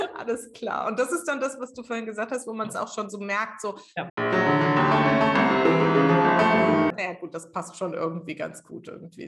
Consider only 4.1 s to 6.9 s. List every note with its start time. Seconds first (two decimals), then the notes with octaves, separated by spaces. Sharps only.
4.17 A#1
4.32 F#3
4.46 D3
4.61 D3
4.76 D#2
4.91 A3
5.05 C#4
5.21 A3
5.35 C2
5.51 C3
5.65 E3
5.80 G#2
5.95 C#3
6.09 F3
6.24 G1
6.39 A3
6.54 G2
6.68 D#3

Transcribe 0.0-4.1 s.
alles klar. Und das ist dann das, was du vorhin gesagt hast, wo man es auch schon so merkt, so, ja.